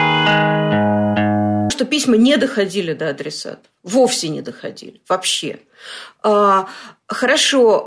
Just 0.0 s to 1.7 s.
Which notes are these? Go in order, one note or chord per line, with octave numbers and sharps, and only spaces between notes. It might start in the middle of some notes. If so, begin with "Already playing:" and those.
Already playing: D#2 D#3 G#4 B4
G#3
G#2
G#2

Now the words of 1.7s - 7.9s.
что письма не доходили до адресата, вовсе не доходили, вообще. Хорошо,